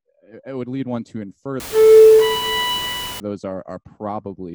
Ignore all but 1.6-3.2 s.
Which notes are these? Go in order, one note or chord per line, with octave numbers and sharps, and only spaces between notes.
A4
B5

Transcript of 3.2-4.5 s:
those are, are probably